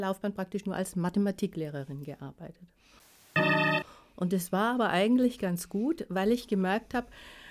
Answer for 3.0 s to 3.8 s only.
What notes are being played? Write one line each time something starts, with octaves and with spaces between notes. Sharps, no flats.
D#3 F#3 D4 D#5 A5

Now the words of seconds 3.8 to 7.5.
Und das war aber eigentlich ganz gut, weil ich gemerkt habe,